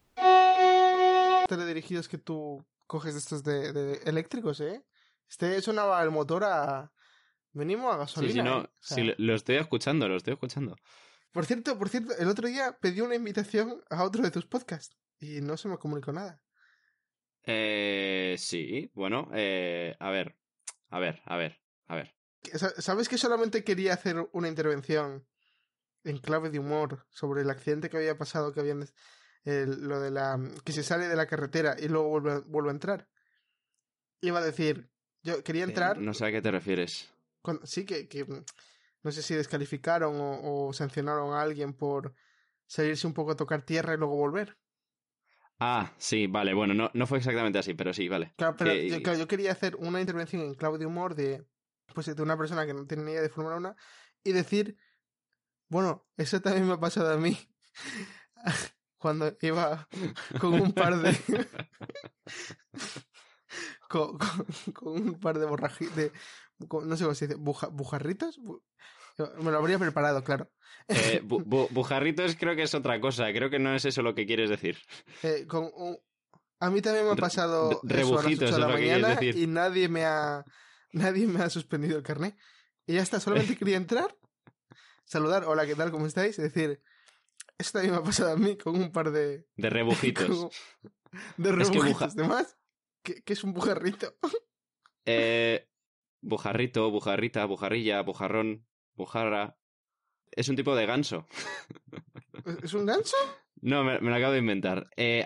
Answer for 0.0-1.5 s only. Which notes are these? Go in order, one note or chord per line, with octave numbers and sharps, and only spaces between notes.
F#4
F#4
F#4